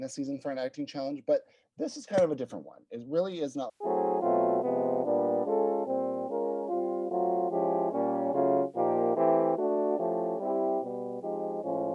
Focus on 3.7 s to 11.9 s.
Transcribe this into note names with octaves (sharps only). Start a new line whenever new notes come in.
F#3 A3 C4 E4 G#4
B2 F#3 A3 C4 F4
C3 F3 G#3 B3
A#2 G3 B3 D4
G#3 C#4 F4 A4
A#2 G3 C4
G#3 C#4 F4 A#4
G3 C4 F4
F#3 A3 C4 F4
F3 G#3 C#4 E4 G4
A#2 G3 A#3 C#4
C#3 F#3 A3 C#4 F4
A#2 F3 A#3 D#4 G4
E3 A3 C4 E4 G4
A3 D4 F#4
F3 A3 C#4 E4 G4
G3 C4 E4 G4
B2 G3 B3
F3 G#3 C4 D#4 G4
A2 F3 G#3 C#4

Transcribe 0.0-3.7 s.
the season for an acting challenge, but this is kind of a different one. It really is not